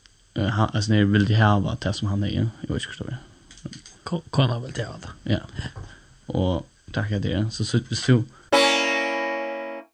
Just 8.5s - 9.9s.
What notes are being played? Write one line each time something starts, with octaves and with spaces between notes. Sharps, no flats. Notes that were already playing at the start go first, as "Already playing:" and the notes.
A#3 C#4 E4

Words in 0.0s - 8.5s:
uh, han altså, när vill det här vara det som han er, jeg vet ikke hva det er. jag kan han väl det ja og takk er det så så